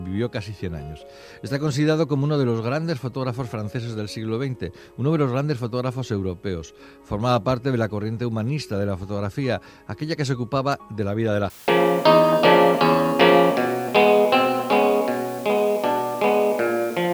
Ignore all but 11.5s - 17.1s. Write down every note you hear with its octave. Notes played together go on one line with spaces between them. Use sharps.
C#3 F3 A#3
E2 D#4
C#3 F3 A#3 D4
E2 C#4
C#3 F3 A#3
B2
G#3 B3
B2 C4
G#3 B3 C#4
B2
G#3 B3
B2 D4
G#3 B3
A#2
F3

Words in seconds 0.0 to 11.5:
vivió casi 100 años. Está considerado como uno de los grandes fotógrafos franceses del siglo XX, uno de los grandes fotógrafos europeos. Formaba parte de la corriente humanista de la fotografía, aquella que se ocupaba de la vida de la